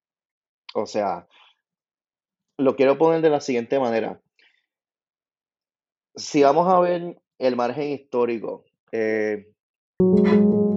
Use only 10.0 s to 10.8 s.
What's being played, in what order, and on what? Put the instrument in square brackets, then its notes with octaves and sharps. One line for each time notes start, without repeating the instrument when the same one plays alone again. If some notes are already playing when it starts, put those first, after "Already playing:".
Already playing: [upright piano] F#3
G#3
G#3
G#3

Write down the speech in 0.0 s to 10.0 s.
O sea, lo quiero poner de la siguiente manera. Si vamos a ver el margen histórico eh,